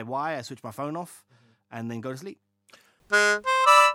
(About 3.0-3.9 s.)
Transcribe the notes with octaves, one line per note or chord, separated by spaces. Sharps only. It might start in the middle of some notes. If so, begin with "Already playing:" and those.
G#3
C5
D5 B5 E6